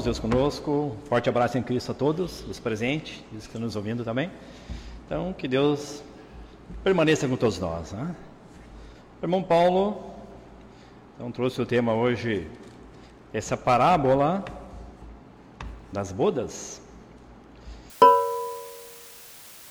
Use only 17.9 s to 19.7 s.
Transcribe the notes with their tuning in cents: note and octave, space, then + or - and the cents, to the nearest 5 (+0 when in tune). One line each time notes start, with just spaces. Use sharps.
A#4 +10 C#5 +10 B5 +5